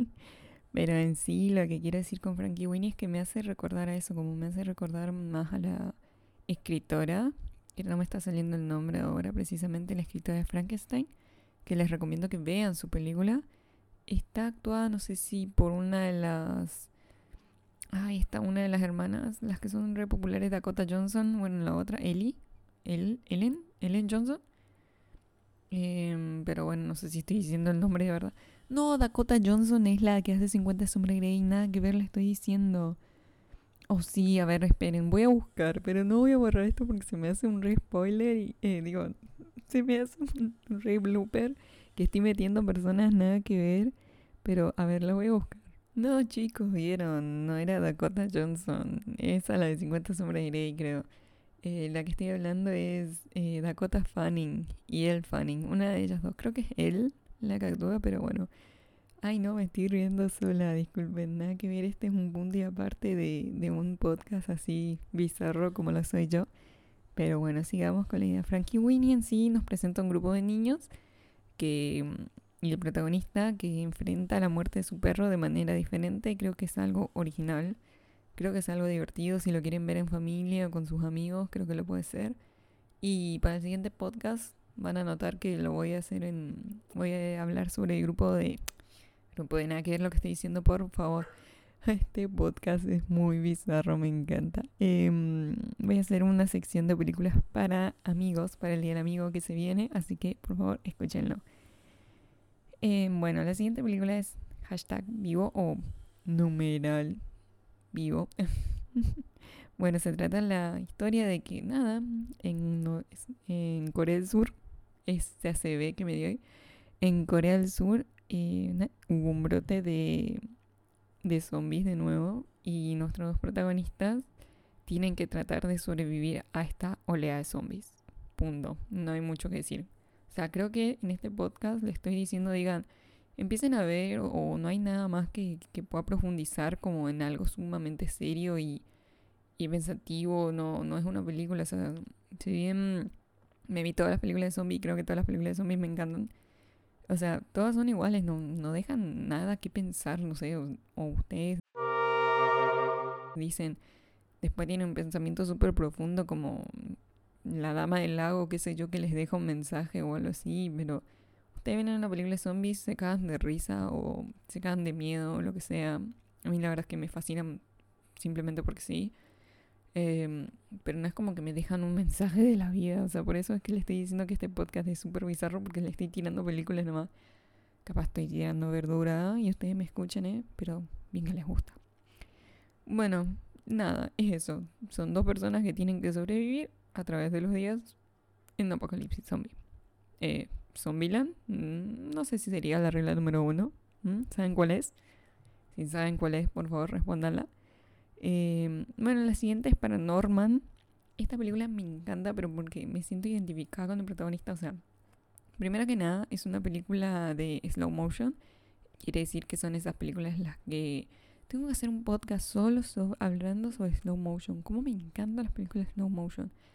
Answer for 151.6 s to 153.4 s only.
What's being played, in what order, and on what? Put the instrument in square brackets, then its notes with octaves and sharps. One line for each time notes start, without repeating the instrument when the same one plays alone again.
[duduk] C3 [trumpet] A#4 [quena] D6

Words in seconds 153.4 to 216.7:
dicen, después tienen un pensamiento súper profundo como la dama del lago, qué sé yo, que les deja un mensaje o algo así, pero ustedes ven en una película de zombies, se cagan de risa o se cagan de miedo o lo que sea. A mí la verdad es que me fascinan simplemente porque sí. Em, pero no es como que me dejan un mensaje de la vida, o sea, por eso es que les estoy diciendo que este podcast es súper bizarro porque le estoy tirando películas nomás. Capaz estoy tirando verdura y ustedes me escuchan, ¿eh? Pero bien que les gusta. Bueno, nada, es eso. Son dos personas que tienen que sobrevivir a través de los días en apocalipsis zombie. Eh, Zombieland, mm, no sé si sería la regla número uno. ¿Saben cuál es? Si saben cuál es, por favor, respóndanla. Eh, bueno, la siguiente es para Norman. Esta película me encanta, pero porque me siento identificada con el protagonista. O sea, Primero que nada, es una película de slow motion. quiere decir que son esas películas las que tengo que hacer un podcast solo hablando sobre slow motion. Como me encantan las películas slow motion.